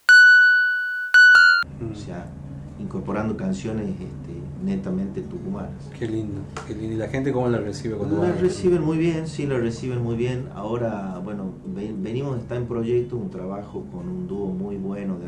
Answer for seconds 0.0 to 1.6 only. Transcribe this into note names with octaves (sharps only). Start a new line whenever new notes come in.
F#6
F#6
F6